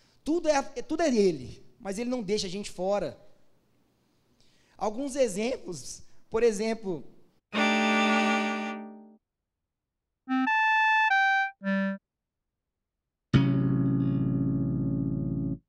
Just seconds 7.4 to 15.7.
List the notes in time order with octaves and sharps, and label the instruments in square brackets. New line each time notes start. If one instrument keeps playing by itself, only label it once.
[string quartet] A3 D4 D#4 G4
[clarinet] C4
A5
G5
G3
[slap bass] A1 C3 F#3 C#4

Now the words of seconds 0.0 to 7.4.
Tudo é, tudo é Ele, mas Ele não deixa a gente fora. Alguns exemplos, por exemplo,